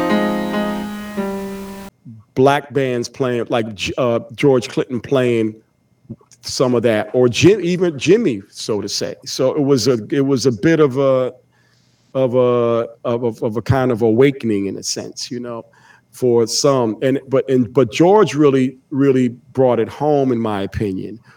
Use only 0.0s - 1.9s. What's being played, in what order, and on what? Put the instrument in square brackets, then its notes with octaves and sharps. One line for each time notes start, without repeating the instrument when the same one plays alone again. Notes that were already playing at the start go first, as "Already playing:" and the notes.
Already playing: [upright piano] F3 C4 D#4
[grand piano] G#3
G#3
G3